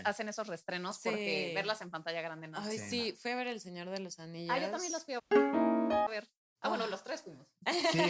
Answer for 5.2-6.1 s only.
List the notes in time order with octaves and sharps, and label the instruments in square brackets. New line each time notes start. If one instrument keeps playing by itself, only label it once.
[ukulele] C#4 G#4
[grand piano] A#3 D#4 E4
D#5 G#5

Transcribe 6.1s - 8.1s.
ver. Ah, bueno, los tres fuimos. Sí,